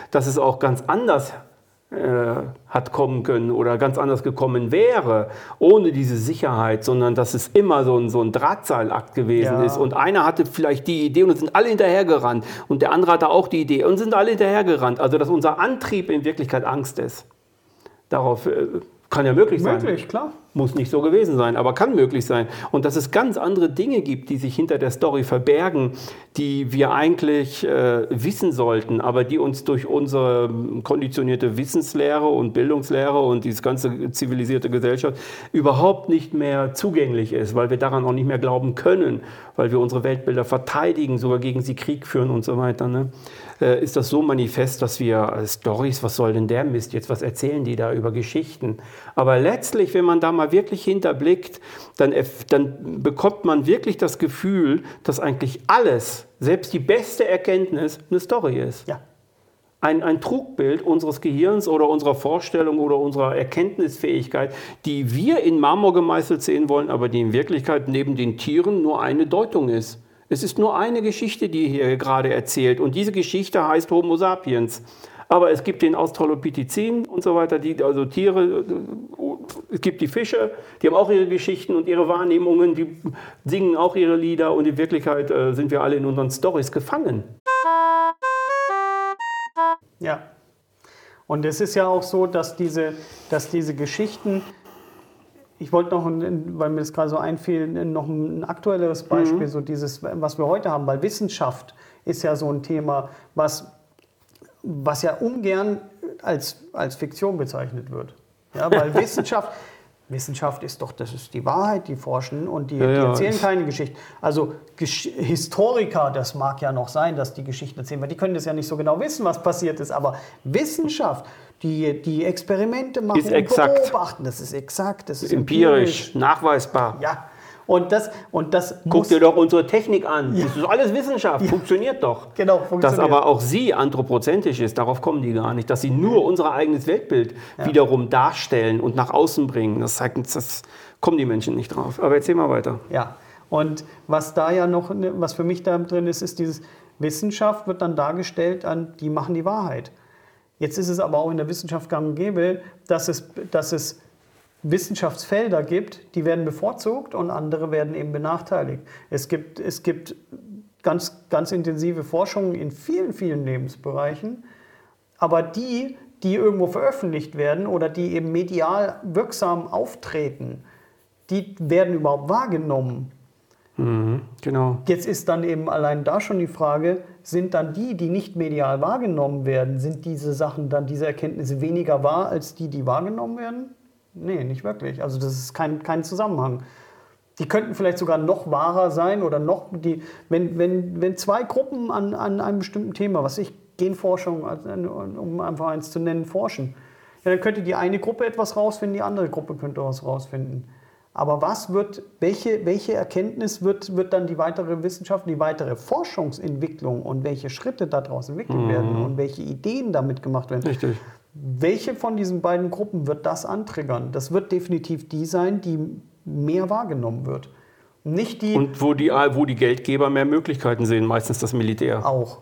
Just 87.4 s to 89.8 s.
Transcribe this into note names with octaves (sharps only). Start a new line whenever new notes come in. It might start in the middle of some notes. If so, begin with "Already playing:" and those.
C5
E4
C5
C#5
G4
A#5
E4